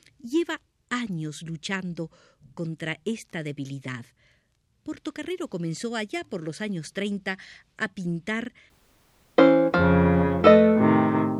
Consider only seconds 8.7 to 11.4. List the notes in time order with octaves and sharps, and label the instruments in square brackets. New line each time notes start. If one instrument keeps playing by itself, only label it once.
[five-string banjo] E3 C#4 C5
[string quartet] F2 C#3 [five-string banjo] F3
[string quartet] A3 [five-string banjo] A4 B4 D#5
[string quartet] A2 C3 D#3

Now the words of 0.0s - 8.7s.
Lleva años luchando contra esta debilidad. Portocarrero comenzó allá por los años 30 a pintar